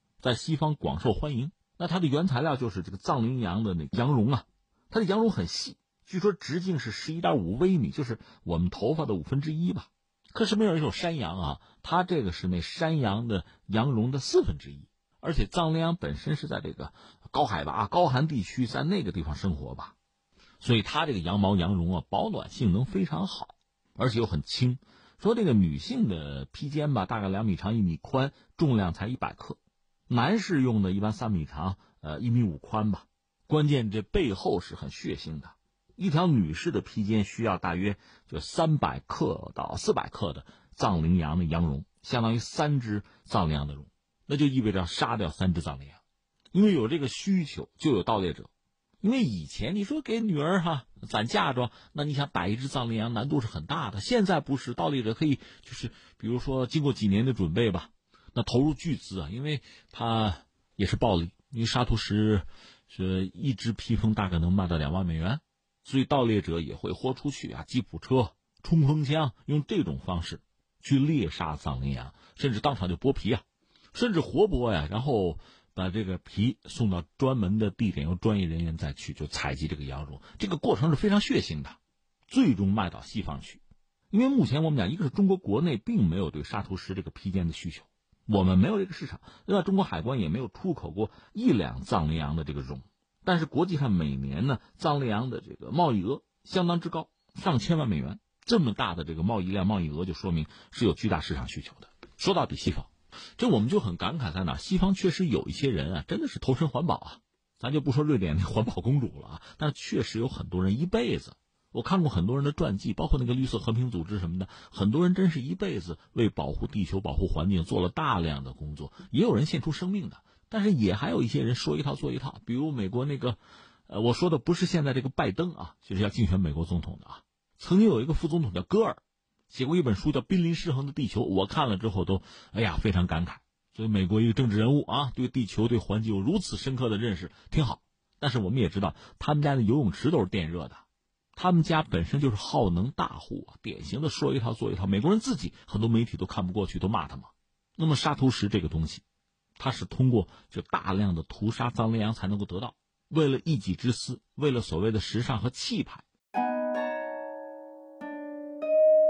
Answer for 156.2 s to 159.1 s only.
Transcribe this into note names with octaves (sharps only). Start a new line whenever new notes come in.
B3 D#4 F#5 G#5
C#5 A5 A#5
D4
D#5